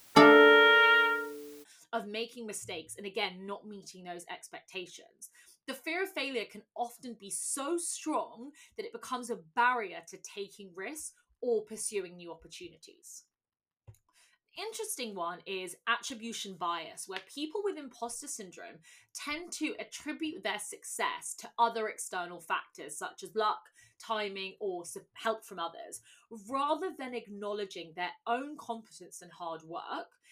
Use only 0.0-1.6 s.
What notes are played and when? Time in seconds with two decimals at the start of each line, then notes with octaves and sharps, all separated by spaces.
0.16 D4 A4 A#4 F5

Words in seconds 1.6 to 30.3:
of making mistakes and again, not meeting those expectations. The fear of failure can often be so strong that it becomes a barrier to taking risks or pursuing new opportunities interesting one is attribution bias, where people with imposter syndrome tend to attribute their success to other external factors such as luck, timing, or help from others, rather than acknowledging their own competence and hard work.